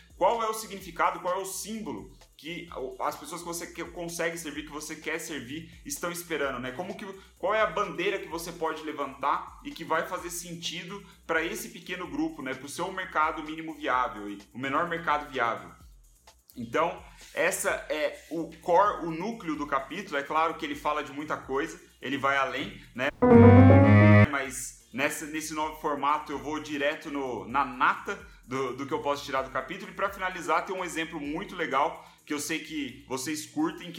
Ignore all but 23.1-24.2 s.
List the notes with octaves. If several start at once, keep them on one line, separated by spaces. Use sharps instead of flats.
B3
G2 A#3
B3
C4
C#4
G#2
D#4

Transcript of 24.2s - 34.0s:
Mas nessa, nesse novo formato eu vou direto no, na nata do, do que eu posso tirar do capítulo. E para finalizar, tem um exemplo muito legal que eu sei que vocês curtem, que